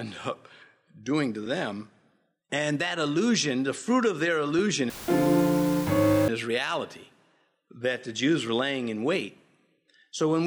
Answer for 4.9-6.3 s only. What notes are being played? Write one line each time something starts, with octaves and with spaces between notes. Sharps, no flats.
D3 F3 F4
G#1 C#5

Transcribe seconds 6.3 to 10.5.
is reality that the Jews were laying in wait. So when